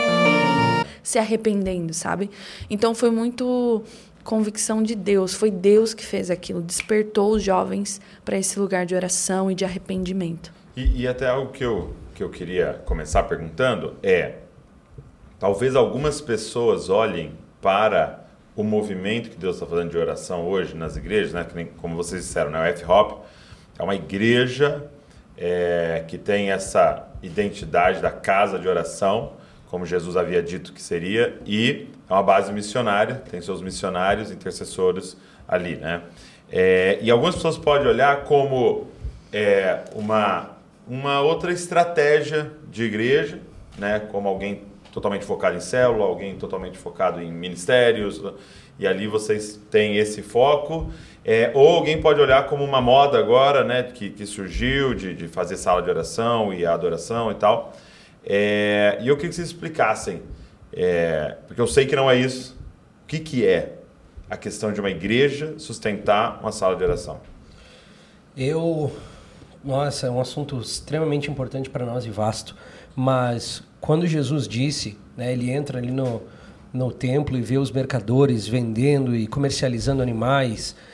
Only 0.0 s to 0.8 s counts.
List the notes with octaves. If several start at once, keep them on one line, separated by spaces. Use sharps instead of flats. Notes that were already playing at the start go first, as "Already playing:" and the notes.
Already playing: A3 A#3 D5
F3
D3 A#4
C#3
A#2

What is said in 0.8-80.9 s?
tá se arrependendo, sabe? Então foi muito convicção de Deus, foi Deus que fez aquilo, despertou os jovens para esse lugar de oração e de arrependimento. E, e até algo que eu, que eu queria começar perguntando é Talvez algumas pessoas olhem para o movimento que Deus está fazendo de oração hoje nas igrejas, né? Nem, como vocês disseram, né? o F-Hop é uma igreja é, que tem essa identidade da casa de oração, como Jesus havia dito que seria, e é uma base missionária, tem seus missionários, intercessores ali, né? É, e algumas pessoas podem olhar como é, uma, uma outra estratégia de igreja, né? Como alguém totalmente focado em célula, alguém totalmente focado em ministérios, e ali vocês têm esse foco. É, ou alguém pode olhar como uma moda agora, né, que, que surgiu de, de fazer sala de oração e adoração e tal. É, e eu queria que vocês explicassem, é, porque eu sei que não é isso, o que, que é a questão de uma igreja sustentar uma sala de oração? Eu. Nossa, é um assunto extremamente importante para nós e vasto, mas quando Jesus disse, né, ele entra ali no, no templo e vê os mercadores vendendo e comercializando animais